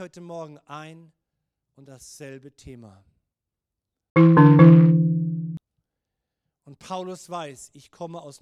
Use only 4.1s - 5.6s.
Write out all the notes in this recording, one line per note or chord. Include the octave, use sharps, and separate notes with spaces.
E3 E4
D3 D4
E3 E4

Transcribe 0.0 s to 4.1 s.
heute Morgen ein und dasselbe Thema.